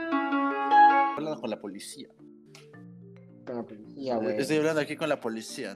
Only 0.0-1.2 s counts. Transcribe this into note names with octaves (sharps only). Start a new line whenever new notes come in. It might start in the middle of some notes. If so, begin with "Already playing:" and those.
Already playing: E4
C#4
C#4
G#4
E4 G#5
C#4 C#5